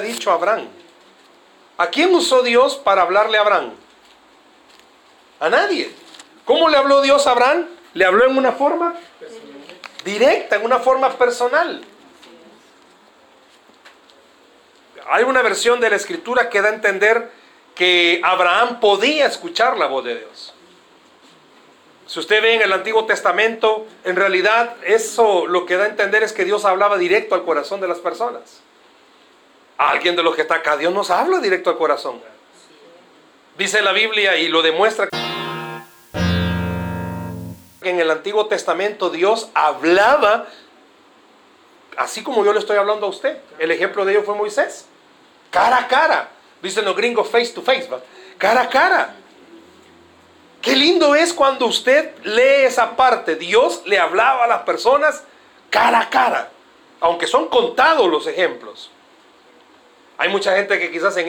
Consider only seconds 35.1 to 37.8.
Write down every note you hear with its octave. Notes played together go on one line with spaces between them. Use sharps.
D#2 A#3 F4
F2 A2 D3 F3 A#3